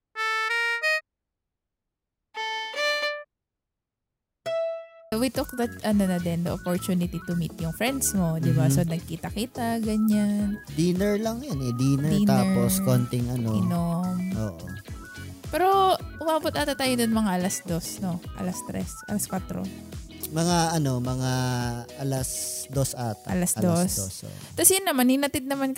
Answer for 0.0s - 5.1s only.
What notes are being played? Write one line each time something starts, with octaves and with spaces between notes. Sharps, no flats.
A4
A#4
D#5
A4
D5
E5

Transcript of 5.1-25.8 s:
we took that, ano na din, the opportunity to meet yung friends mo, di ba? Mhm. So, nagkita-kita, ganyan, Dinner lang yan eh. Dinner, Dinner, tapos konting ano. inom. Oo. Pero, umabot ata tayo dun mga alas dos, no? Alas tres, alas 4. mga ano, mga alas dos ata. Alas dos. so. Tapos yun naman, hinatid naman